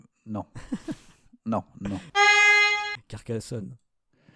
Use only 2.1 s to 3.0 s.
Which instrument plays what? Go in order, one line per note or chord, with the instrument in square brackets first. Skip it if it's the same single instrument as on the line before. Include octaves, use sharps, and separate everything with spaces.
[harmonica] G#4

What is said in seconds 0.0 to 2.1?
Non. non, non.